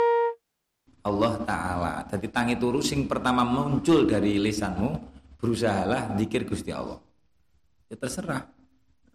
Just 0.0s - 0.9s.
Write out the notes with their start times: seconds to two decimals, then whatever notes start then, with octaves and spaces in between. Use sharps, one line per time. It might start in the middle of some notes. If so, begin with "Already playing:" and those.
Already playing: A#4